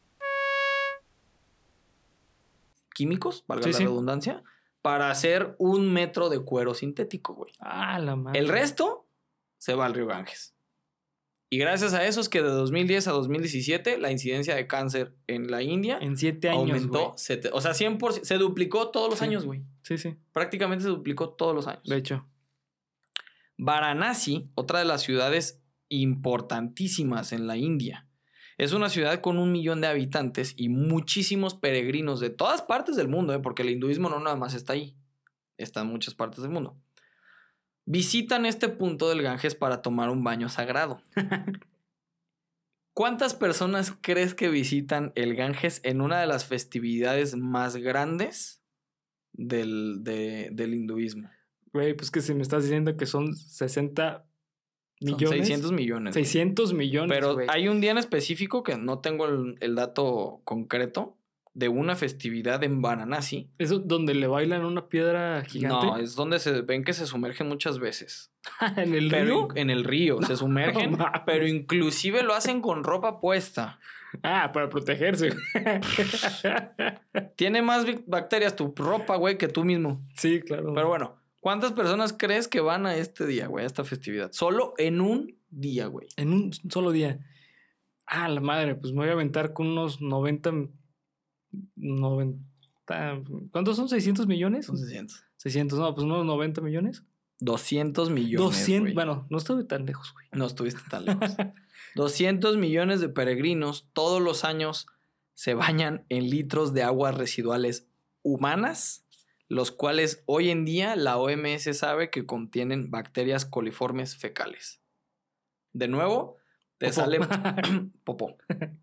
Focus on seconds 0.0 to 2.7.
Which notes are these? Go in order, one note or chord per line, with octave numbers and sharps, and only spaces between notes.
C#5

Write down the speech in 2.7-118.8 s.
químicos, valga la redundancia, para hacer un metro de cuero sintético, güey. Ah, la madre. El resto se va al río Ganges. Y gracias a eso es que de 2010 a 2017 la incidencia de cáncer en la India en siete años, aumentó. o sea, 100%, se duplicó todos los años, güey. Sí, sí. Prácticamente se duplicó todos los años. De hecho. Varanasi, otra de las ciudades importantísimas en la India. Es una ciudad con un millón de habitantes y muchísimos peregrinos de todas partes del mundo, ¿eh? porque el hinduismo no nada más está ahí, está en muchas partes del mundo visitan este punto del Ganges para tomar un baño sagrado. ¿Cuántas personas crees que visitan el Ganges en una de las festividades más grandes del, del hinduismo? Güey, pues que si me estás diciendo que son 60 millones. 600 millones. 600 millones. Pero hay un día en específico que no tengo el dato concreto, de una festividad en Varanasi. ¿Es donde le bailan una piedra gigante? No, es donde se ven que se sumergen muchas veces. ¿En el río? En el río, se sumergen, pero inclusive lo hacen con ropa puesta. Ah, para protegerse. Tiene más bacterias tu ropa, güey, que tú mismo. Sí, claro. Pero bueno, ¿cuántas personas crees que van a este día, güey, a esta festividad? Solo en un día, güey. En un solo día. Ah, la madre, pues me voy a aventar con unos 90 90. ¿Cuántos son? ¿600 millones? Son 600. 600, no, pues unos 90 millones. 200 millones. 200, bueno, no estuve tan lejos, güey. No estuviste tan lejos. 200 millones de peregrinos todos los años se bañan en litros de aguas residuales humanas, los cuales hoy en día la OMS sabe que contienen bacterias coliformes fecales. De nuevo, te sale. Popó.